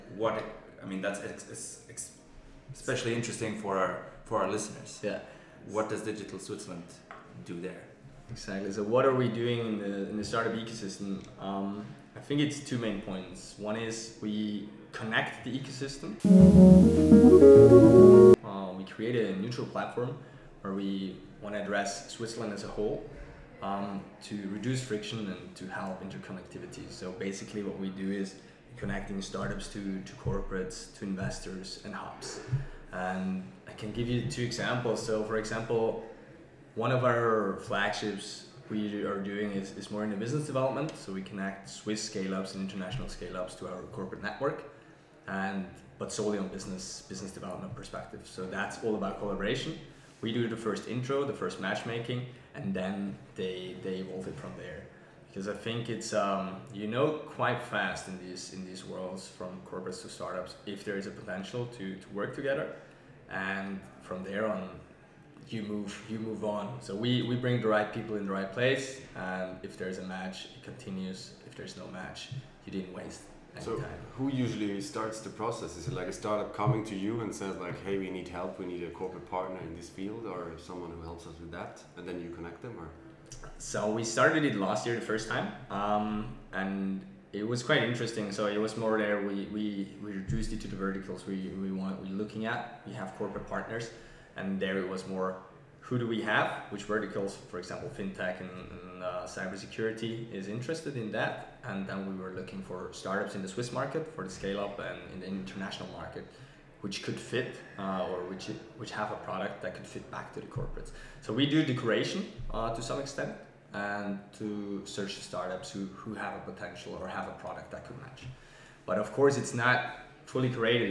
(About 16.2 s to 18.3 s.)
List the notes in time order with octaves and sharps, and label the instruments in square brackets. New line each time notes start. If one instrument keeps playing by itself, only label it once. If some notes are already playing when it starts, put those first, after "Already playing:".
[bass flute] F#3 [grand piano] G#3
[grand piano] E2
[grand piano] E2 [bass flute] F#3
[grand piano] E2
A#3
D#4
[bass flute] G#3 [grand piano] A#3
[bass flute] B3
[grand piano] D#4 [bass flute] F#4
[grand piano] C#4 [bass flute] G#4
[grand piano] A#2
[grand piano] C#4 [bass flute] F#4
[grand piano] A#2 [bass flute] E4
[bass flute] F#4
[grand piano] G#3
A#4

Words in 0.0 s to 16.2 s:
What I mean that's ex ex especially interesting for our for our listeners. Yeah. What does Digital Switzerland do there? Exactly. So what are we doing in the in the startup ecosystem? Um, I think it's two main points. One is we connect the ecosystem.